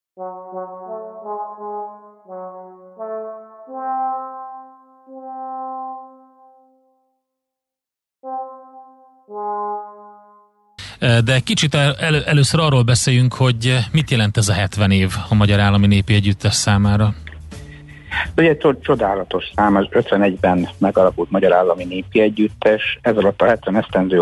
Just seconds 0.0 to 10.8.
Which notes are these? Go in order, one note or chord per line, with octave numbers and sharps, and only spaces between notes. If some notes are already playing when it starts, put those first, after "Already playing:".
F#3
F#3
A3
G#3
G#3
F#3
A3
C4
C4
C4
G#3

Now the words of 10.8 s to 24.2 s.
De kicsit el, először arról beszéljünk, hogy mit jelent ez a 70 év a Magyar Állami Népi Együttes számára. Ugye csodálatos szám, az 51-ben megalakult Magyar Állami Népi Együttes, ez alatt a 70 esztendő